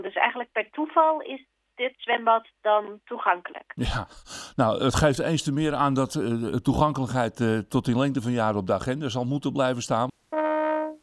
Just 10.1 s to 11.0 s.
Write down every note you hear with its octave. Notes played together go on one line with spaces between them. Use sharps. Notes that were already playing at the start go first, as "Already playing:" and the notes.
D#4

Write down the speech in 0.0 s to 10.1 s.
Dus eigenlijk per toeval is dit zwembad dan toegankelijk. Ja, nou, het geeft eens te meer aan dat uh, toegankelijkheid uh, tot in lengte van jaren op de agenda zal moeten blijven staan.